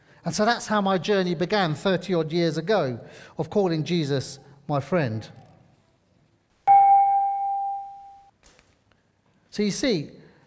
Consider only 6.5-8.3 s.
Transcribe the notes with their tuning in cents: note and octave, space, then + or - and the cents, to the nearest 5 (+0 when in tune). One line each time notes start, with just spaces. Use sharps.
G5 +20